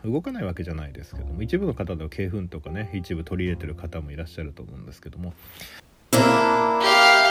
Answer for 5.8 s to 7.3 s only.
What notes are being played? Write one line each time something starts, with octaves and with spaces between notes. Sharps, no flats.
A#3 D4 E4
G4 F5